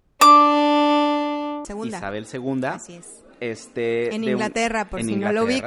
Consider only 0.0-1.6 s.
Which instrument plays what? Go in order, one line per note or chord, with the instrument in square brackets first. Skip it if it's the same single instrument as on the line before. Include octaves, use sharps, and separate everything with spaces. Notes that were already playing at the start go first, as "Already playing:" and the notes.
[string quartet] D4 [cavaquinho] D6